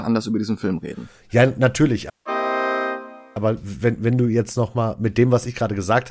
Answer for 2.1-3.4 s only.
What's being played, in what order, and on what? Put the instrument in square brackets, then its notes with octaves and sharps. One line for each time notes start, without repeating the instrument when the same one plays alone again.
[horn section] A#3 C4 E4 G4 C5 D#5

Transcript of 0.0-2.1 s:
anders über diesen Film reden. Ja, natürlich,